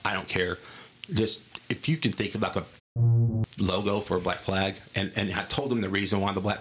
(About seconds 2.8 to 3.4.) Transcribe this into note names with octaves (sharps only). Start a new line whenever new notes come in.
A#2
A2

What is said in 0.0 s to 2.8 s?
I don't care. Just if you can think about a